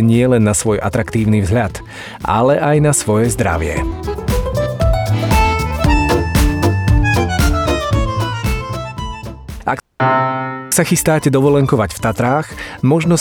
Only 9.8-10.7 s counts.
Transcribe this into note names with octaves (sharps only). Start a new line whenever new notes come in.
C3